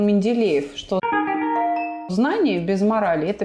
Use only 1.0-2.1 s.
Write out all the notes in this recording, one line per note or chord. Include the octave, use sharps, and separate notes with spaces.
A#4
D#4 G#4
G4
D#4
A#4
F5
A#5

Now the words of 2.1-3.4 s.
знание без морали– это